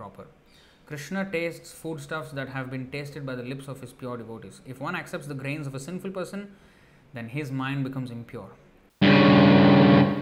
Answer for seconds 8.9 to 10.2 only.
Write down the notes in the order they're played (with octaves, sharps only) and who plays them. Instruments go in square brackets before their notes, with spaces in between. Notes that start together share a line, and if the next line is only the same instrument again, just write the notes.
[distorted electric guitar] G2 C#3